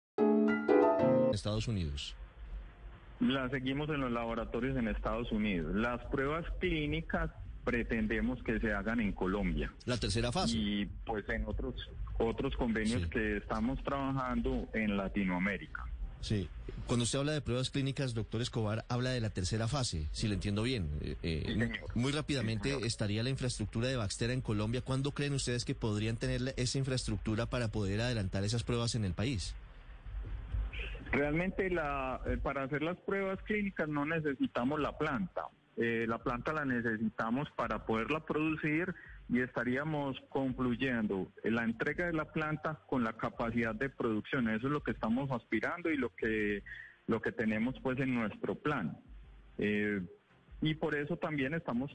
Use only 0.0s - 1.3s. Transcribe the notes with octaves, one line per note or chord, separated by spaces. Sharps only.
A3 D4 G#4
F6 B6
D4 D#4 F4 G4 G#4 B4
E5 A5 D#6
C3 D#3 A#3 C4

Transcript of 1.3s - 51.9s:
Estados Unidos? La seguimos en los laboratorios en Estados Unidos. Las pruebas clínicas pretendemos que se hagan en Colombia. La tercera fase. y pues en otros otros convenios Sí. que estamos trabajando en Latinoamérica. Sí. Cuando usted habla de pruebas clínicas, doctor Escobar, habla de la tercera fase, si lo entiendo bien. Eh, eh, Sí, señor. muy rápidamente, Sí, señor. ¿estaría la infraestructura de Baxtera en Colombia? ¿Cuándo creen ustedes que podrían tener esa infraestructura para poder adelantar esas pruebas en el país? Realmente la, eh, para hacer las pruebas clínicas no necesitamos la planta. Eh, la planta la necesitamos para poderla producir y estaríamos concluyendo la entrega de la planta con la capacidad de producción. Eso es lo que estamos aspirando y lo que lo que tenemos pues en nuestro plan. Eh, y por eso también estamos